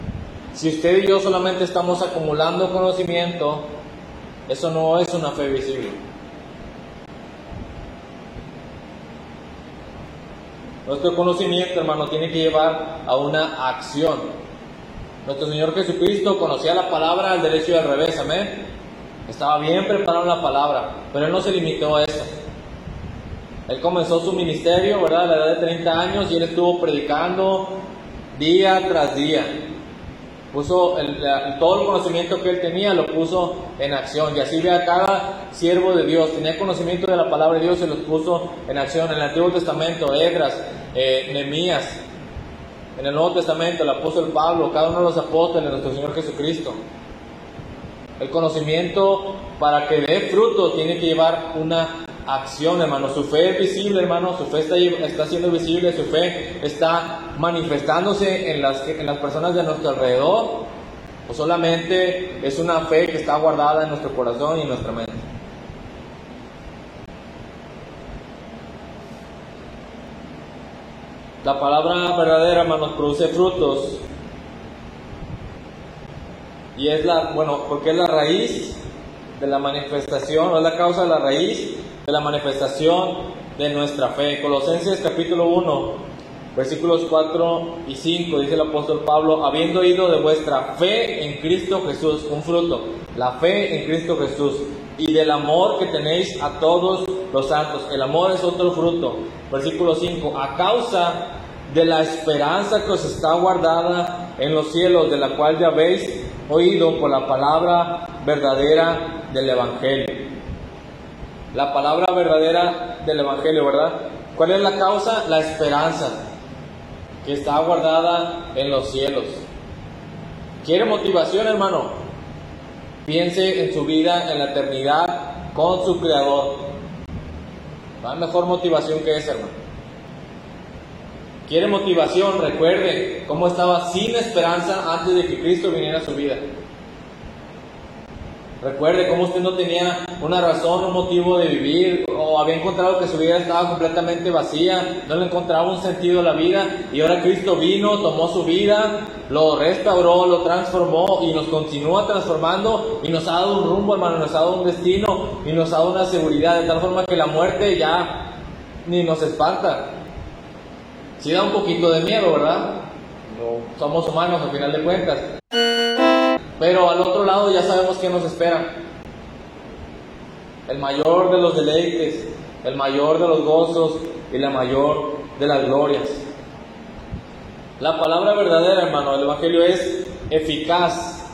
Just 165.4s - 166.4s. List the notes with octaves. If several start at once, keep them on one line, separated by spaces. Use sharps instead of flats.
A#3 F#6
C4 E4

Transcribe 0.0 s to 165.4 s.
Si usted y yo solamente estamos acumulando conocimiento, eso no es una fe visible. Nuestro conocimiento, hermano, tiene que llevar a una acción. Nuestro Señor Jesucristo conocía la palabra al derecho y al revés, amén. Estaba bien preparado la palabra, pero Él no se limitó a eso. Él comenzó su ministerio, ¿verdad? A la edad de 30 años y Él estuvo predicando día tras día. Puso todo el conocimiento que Él tenía, lo puso en acción. Y así ve a cada siervo de Dios. Tenía conocimiento de la palabra de Dios y los puso en acción. En el Antiguo Testamento, Edras, eh, Nemías. En el Nuevo Testamento, el apóstol Pablo, cada uno de los apóstoles nuestro Señor Jesucristo. El conocimiento para que dé fruto tiene que llevar una acción, hermano. Su fe es visible, hermano. Su fe está, está siendo visible, su fe está manifestándose en las, en las personas de nuestro alrededor. O solamente es una fe que está guardada en nuestro corazón y en nuestra mente. La palabra verdadera, hermanos, produce frutos y es la, bueno, porque es la raíz de la manifestación, o es la causa de la raíz de la manifestación de nuestra fe. Colosenses capítulo 1, versículos 4 y 5, dice el apóstol Pablo, habiendo oído de vuestra fe en Cristo Jesús, un fruto, la fe en Cristo Jesús, y del amor que tenéis a todos los santos. El amor es otro fruto. Versículo 5, a causa de la esperanza que os está guardada en los cielos, de la cual ya habéis oído por la palabra verdadera del Evangelio. La palabra verdadera del Evangelio, ¿verdad? ¿Cuál es la causa? La esperanza que está guardada en los cielos. ¿Quiere motivación, hermano? Piense en su vida, en la eternidad, con su Creador. No hay mejor motivación que esa, hermano. Quiere motivación, recuerde cómo estaba sin esperanza antes de que Cristo viniera a su vida. Recuerde cómo usted no tenía una razón, un motivo de vivir, o había encontrado que su vida estaba completamente vacía, no le encontraba un sentido a la vida, y ahora Cristo vino, tomó su vida, lo restauró, lo transformó y nos continúa transformando y nos ha dado un rumbo, hermano, nos ha dado un destino y nos ha dado una seguridad, de tal forma que la muerte ya ni nos espanta. Sí da un poquito de miedo, ¿verdad? No, somos humanos al final de cuentas.